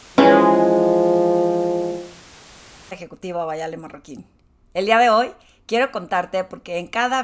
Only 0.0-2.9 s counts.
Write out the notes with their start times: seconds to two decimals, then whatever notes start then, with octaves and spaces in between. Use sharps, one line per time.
0.18 E3 F3 G#3 C#4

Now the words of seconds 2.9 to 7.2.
Ejecutiva Vayale Marroquín. El día de hoy quiero contarte porque en cada